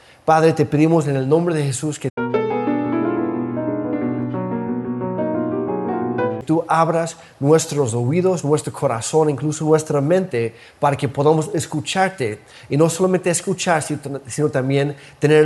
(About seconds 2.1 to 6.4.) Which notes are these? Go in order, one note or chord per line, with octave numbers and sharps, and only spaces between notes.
B2 A#4
G#3 A4
B3 G#4
B2 D4
B2
E4
G#3 F4
B3 E4
B2
B2
D#4
G#3 D4
B3
D4
B2
B2
F#3
A#3
B2
B2
F#3
A#3 D#4
B2 F4
B2 G4
F#3 G#4
A#3 F#4
F4
B2
A2 B4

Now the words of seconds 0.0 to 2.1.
Padre, te pedimos en el nombre de Jesús que